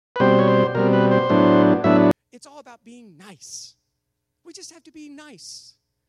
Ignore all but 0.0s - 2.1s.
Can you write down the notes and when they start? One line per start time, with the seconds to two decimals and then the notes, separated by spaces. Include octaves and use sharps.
0.16 B4
0.20 B2 G3 C4 C5
0.39 C#5
0.48 C5
0.75 B2 G3 C4 A#4
0.93 B4
1.11 C5
1.29 A2 F#3 B3 D4
1.84 A2 F#3 B3 D4 E5